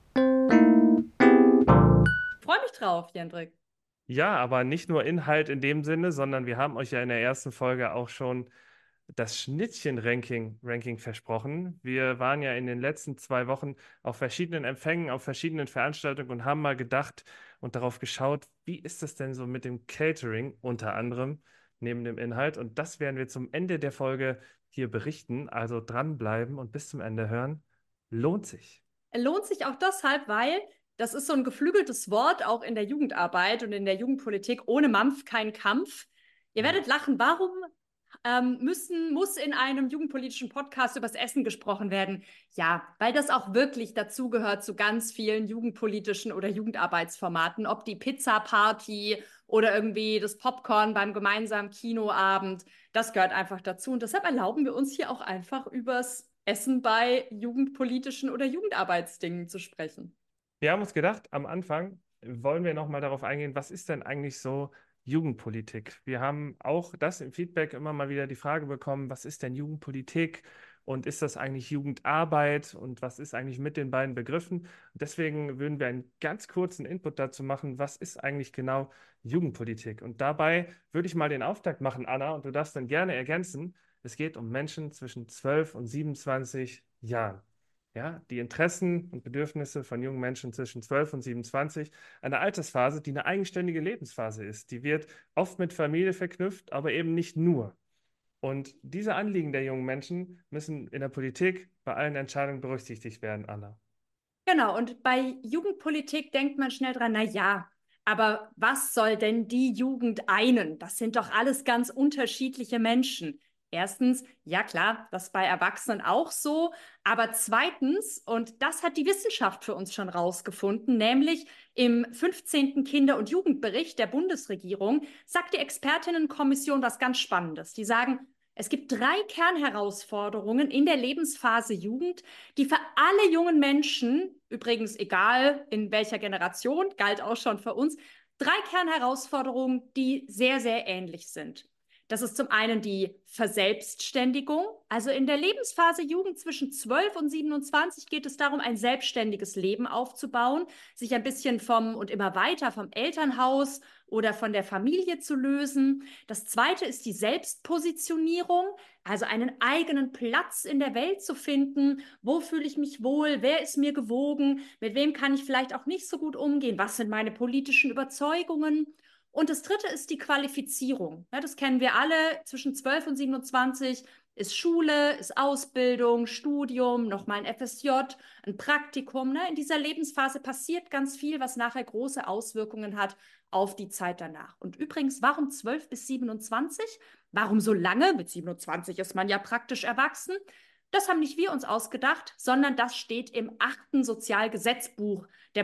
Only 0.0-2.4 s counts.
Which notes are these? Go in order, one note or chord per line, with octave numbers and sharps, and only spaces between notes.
C4 C5
A3 A#3 D#4 E4
B3 C4 E4 G4 G#4
C2 A#2 D3 F3
F#6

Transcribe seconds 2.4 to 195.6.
freue mich drauf, Jendrik. Ja, aber nicht nur Inhalt in dem Sinne, sondern wir haben euch ja in der ersten Folge auch schon das Schnittchen-Ranking Ranking versprochen. Wir waren ja in den letzten zwei Wochen auf verschiedenen Empfängen, auf verschiedenen Veranstaltungen und haben mal gedacht und darauf geschaut, wie ist das denn so mit dem Catering unter anderem neben dem Inhalt? Und das werden wir zum Ende der Folge hier berichten. Also dranbleiben und bis zum Ende hören. Lohnt sich. Lohnt sich auch deshalb, weil das ist so ein geflügeltes Wort auch in der Jugendarbeit und in der Jugendpolitik. Ohne Mampf kein Kampf. Ihr werdet lachen. Warum ähm, müssen, muss in einem jugendpolitischen Podcast übers Essen gesprochen werden? Ja, weil das auch wirklich dazugehört zu ganz vielen jugendpolitischen oder Jugendarbeitsformaten, ob die Pizza-Party oder irgendwie das Popcorn beim gemeinsamen Kinoabend. Das gehört einfach dazu. Und deshalb erlauben wir uns hier auch einfach übers Essen bei jugendpolitischen oder Jugendarbeitsdingen zu sprechen. Wir haben uns gedacht, am Anfang wollen wir nochmal darauf eingehen, was ist denn eigentlich so Jugendpolitik? Wir haben auch das im Feedback immer mal wieder die Frage bekommen, was ist denn Jugendpolitik und ist das eigentlich Jugendarbeit und was ist eigentlich mit den beiden Begriffen? Und deswegen würden wir einen ganz kurzen Input dazu machen, was ist eigentlich genau Jugendpolitik? Und dabei würde ich mal den Auftakt machen, Anna, und du darfst dann gerne ergänzen. Es geht um Menschen zwischen 12 und 27 Jahren ja, die Interessen und Bedürfnisse von jungen Menschen zwischen 12 und 27, eine Altersphase, die eine eigenständige Lebensphase ist. Die wird oft mit Familie verknüpft, aber eben nicht nur. Und diese Anliegen der jungen Menschen müssen in der Politik bei allen Entscheidungen berücksichtigt werden, Anna. Genau, und bei Jugendpolitik denkt man schnell dran, na ja, aber was soll denn die Jugend einen? Das sind doch alles ganz unterschiedliche Menschen. Erstens, ja klar, das bei Erwachsenen auch so. Aber zweitens, und das hat die Wissenschaft für uns schon rausgefunden, nämlich im 15. Kinder- und Jugendbericht der Bundesregierung, sagt die Expertinnenkommission was ganz Spannendes. Die sagen, es gibt drei Kernherausforderungen in der Lebensphase Jugend, die für alle jungen Menschen, übrigens egal in welcher Generation, galt auch schon für uns, drei Kernherausforderungen, die sehr, sehr ähnlich sind. Das ist zum einen die Verselbstständigung. Also in der Lebensphase Jugend zwischen 12 und 27 geht es darum, ein selbstständiges Leben aufzubauen, sich ein bisschen vom und immer weiter vom Elternhaus oder von der Familie zu lösen. Das zweite ist die Selbstpositionierung, also einen eigenen Platz in der Welt zu finden. Wo fühle ich mich wohl? Wer ist mir gewogen? Mit wem kann ich vielleicht auch nicht so gut umgehen? Was sind meine politischen Überzeugungen? Und das dritte ist die Qualifizierung. Ja, das kennen wir alle. Zwischen 12 und 27 ist Schule, ist Ausbildung, Studium, nochmal ein FSJ, ein Praktikum. Ne? In dieser Lebensphase passiert ganz viel, was nachher große Auswirkungen hat auf die Zeit danach. Und übrigens, warum 12 bis 27? Warum so lange? Mit 27 ist man ja praktisch erwachsen. Das haben nicht wir uns ausgedacht, sondern das steht im achten Sozialgesetzbuch der